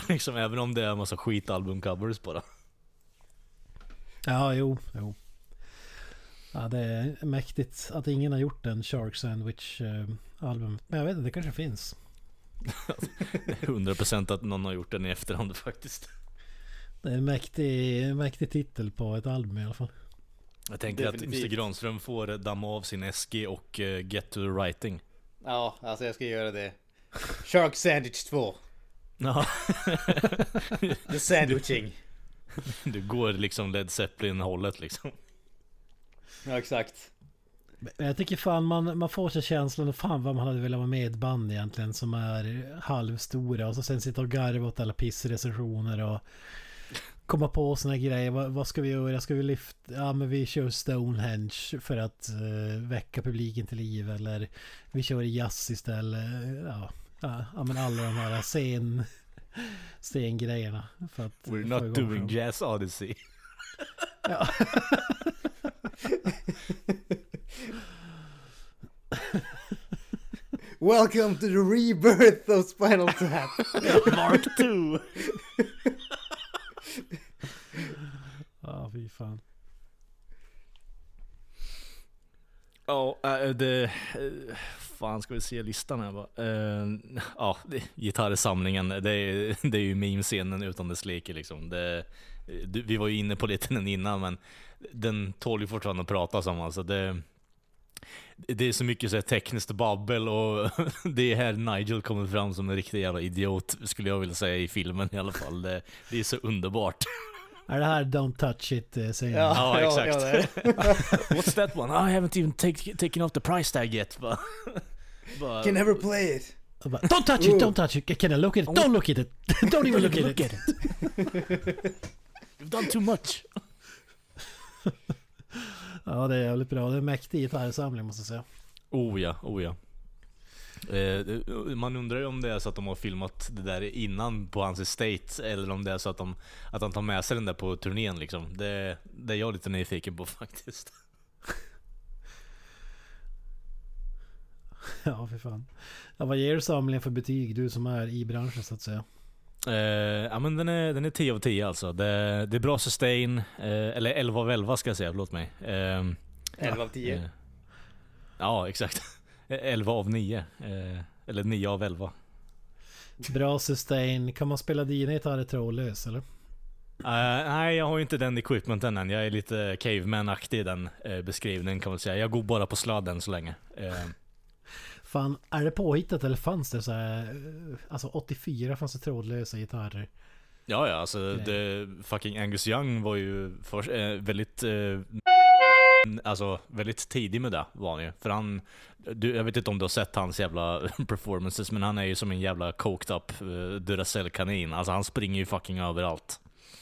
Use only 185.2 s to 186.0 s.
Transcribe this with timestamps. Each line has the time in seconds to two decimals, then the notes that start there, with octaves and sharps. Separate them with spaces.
185.27 F#5
185.60 C5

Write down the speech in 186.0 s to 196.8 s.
alltså, väldigt tidig med det var han ju. För han, du, jag vet inte om du har sett hans jävla performances, men han är ju som en jävla coked up uh, Duracell-kanin. Alltså han springer ju fucking överallt.